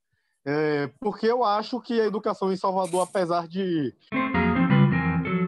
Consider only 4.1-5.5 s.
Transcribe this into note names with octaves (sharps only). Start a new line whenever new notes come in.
A3 C4 C5
F2 F#3 A#3 G#4 F5 A#5
F3 C4 D#4 C5
C#3 G3 F4 B4
F2 E3 C4 A#4 G5 G#5
F3 F#3 A4